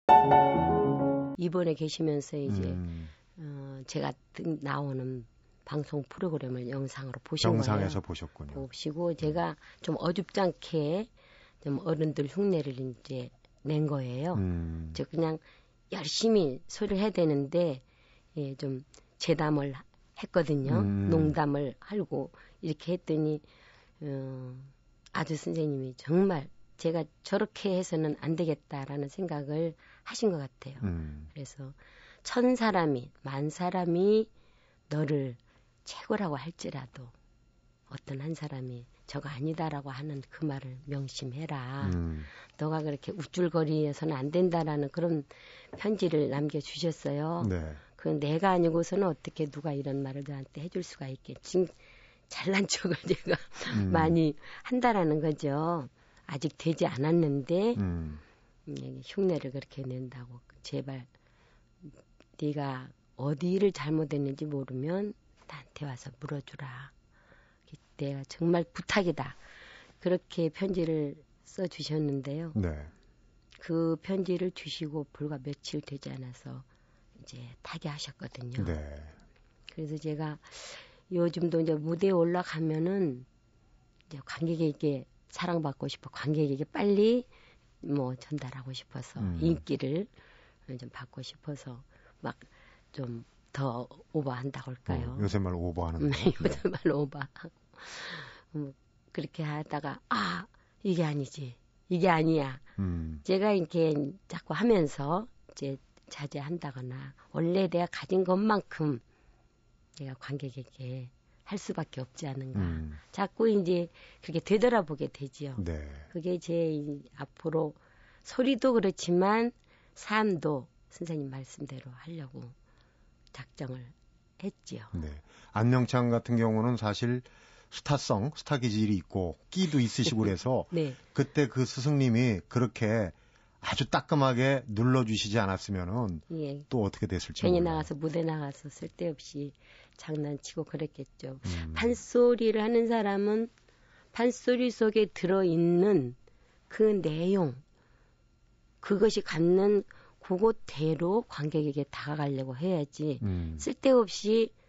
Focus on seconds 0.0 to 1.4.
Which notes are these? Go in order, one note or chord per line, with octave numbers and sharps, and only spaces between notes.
G#3 F#5 A5
C#3
F#5 A5
C#4
E2
G#3
C#3
C#4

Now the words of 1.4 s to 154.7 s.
입원해 계시면서 이제 음. 어, 제가 나오는 방송 프로그램을 영상으로 보신 영상에서 거예요. 보셨군요. 보시고 제가 좀 어줍잖게 좀 어른들 흉내를 이제 낸 거예요. 음. 저 그냥 열심히 소리를 해야 되는데 예, 좀 재담을 했거든요. 음. 농담을 하고 이렇게 했더니 어, 아주 선생님이 정말 제가 저렇게 해서는 안 되겠다라는 생각을 하신 것 같아요. 음. 그래서 천 사람이, 만 사람이 너를 최고라고 할지라도 어떤 한 사람이 저거 아니다라고 하는 그 말을 명심해라. 음. 너가 그렇게 우쭐거리해서는 안 된다라는 그런 편지를 남겨주셨어요. 네. 그 내가 아니고서는 어떻게 누가 이런 말을 너한테 해줄 수가 있겠지. 잘난 척을 제가 음. 많이 한다라는 거죠. 아직 되지 않았는데 음. 흉내를 그렇게 낸다고 제발 네가 어디를 잘못했는지 모르면 나한테 와서 물어주라. 내가 정말 부탁이다. 그렇게 편지를 써 주셨는데요. 네. 그 편지를 주시고 불과 며칠 되지 않아서 이제 타계하셨거든요. 네. 그래서 제가 요즘도 이제 무대에 올라가면은 이제 관객에게 사랑받고 싶어 관객에게 빨리 뭐 전달하고 싶어서 음. 인기를 좀 받고 싶어서 막좀 더 오버한다고 할까요? 어, 요새 말 오버하는 네, 요새 네. 말 오버. 음, 그렇게 하다가 아 이게 아니지, 이게 아니야. 음. 제가 이렇게 자꾸 하면서 이제 자제한다거나 원래 내가 가진 것만큼 내가 관객에게 할 수밖에 없지 않은가. 음. 자꾸 이제 그렇게 되돌아보게 되지요. 네. 그게 제 앞으로 소리도 그렇지만 삶도 선생님 말씀대로 하려고 작정을 했지요. 네. 안명창 같은 경우는 사실 스타성, 스타 기질이 있고 끼도 있으시고 그래서 네. 그때 그 스승님이 그렇게 아주 따끔하게 눌러주시지 않았으면은 예. 또 어떻게 됐을지 괜히 나가서 무대 나가서 쓸데없이 장난치고 그랬겠죠. 음. 판소리를 하는 사람은 판소리 속에 들어있는 그 내용 그것이 갖는 그것대로 관객에게 다가가려고 해야지 음. 쓸데없이